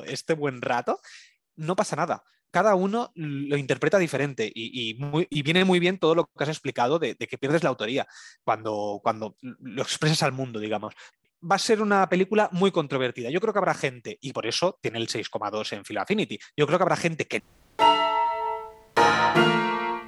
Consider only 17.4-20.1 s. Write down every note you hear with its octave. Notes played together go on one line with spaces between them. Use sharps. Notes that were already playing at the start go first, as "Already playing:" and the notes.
A4 E5 A#5 F7
A1 D2 A#4 G#5
F3 A3 A#3 F6 F7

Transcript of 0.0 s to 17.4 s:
este buen rato, no pasa nada cada uno lo interpreta diferente y, viene muy bien todo lo que has explicado de, que pierdes la autoría cuando, lo expresas al mundo, digamos. Va a ser una película muy controvertida. Yo creo que habrá gente, y por eso tiene el 6,2 en Film Affinity, yo creo que habrá gente que